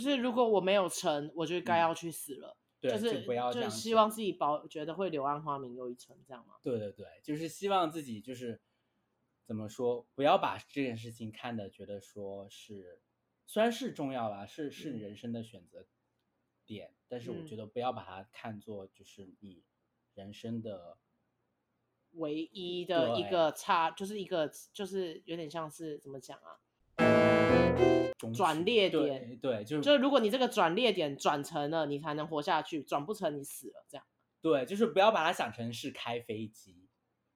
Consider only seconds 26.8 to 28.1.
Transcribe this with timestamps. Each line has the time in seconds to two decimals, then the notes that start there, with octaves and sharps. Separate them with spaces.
26.99 A#1 D#2 A2 E3 D#5
27.49 E1 F3 B3
27.78 B2 E4 F#4 G4 C5